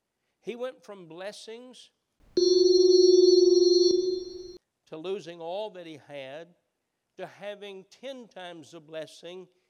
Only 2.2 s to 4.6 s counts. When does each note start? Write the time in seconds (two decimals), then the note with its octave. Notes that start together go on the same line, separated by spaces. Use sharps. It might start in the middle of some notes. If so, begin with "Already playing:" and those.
2.37 F4 F#4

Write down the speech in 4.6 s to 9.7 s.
to losing all that he had to having ten times the blessing